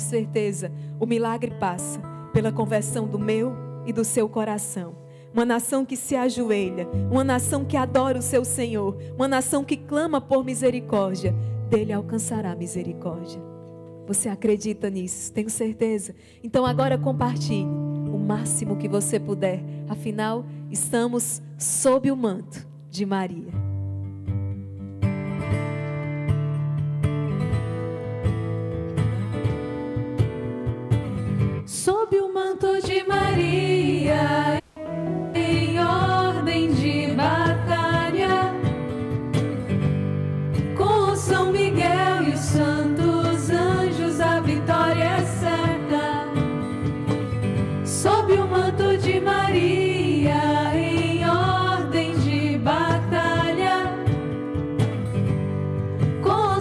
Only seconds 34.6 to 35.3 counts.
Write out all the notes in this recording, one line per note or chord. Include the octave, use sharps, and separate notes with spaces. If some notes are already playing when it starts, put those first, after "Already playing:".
D#4
E3 E4
F#3 F#4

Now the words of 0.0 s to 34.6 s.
certeza, o milagre passa pela conversão do meu e do seu coração. Uma nação que se ajoelha, uma nação que adora o seu Senhor, uma nação que clama por misericórdia, dele alcançará misericórdia. Você acredita nisso? Tenho certeza. Então agora compartilhe o máximo que você puder. Afinal, estamos sob o manto de Maria. Sob o manto de Maria,